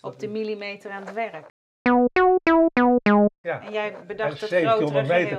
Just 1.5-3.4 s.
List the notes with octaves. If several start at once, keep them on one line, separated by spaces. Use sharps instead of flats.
B3
F#4
E4
B3
G#3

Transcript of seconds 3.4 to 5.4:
Ja. En jij bedacht het 1700 grotere meter geheel.